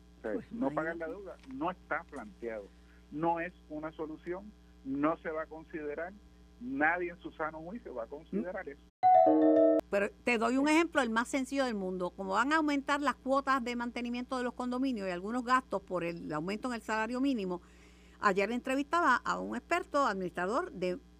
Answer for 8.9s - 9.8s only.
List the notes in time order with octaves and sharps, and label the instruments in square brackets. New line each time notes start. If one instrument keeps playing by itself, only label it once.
[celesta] F#5
E5
D#4 A#4 C#5 D#5
E5
E5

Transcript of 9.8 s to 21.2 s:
Pero te doy un ejemplo, el más sencillo del mundo. Como van a aumentar las cuotas de mantenimiento de los condominios y algunos gastos por el aumento en el salario mínimo, ayer entrevistaba a un experto administrador de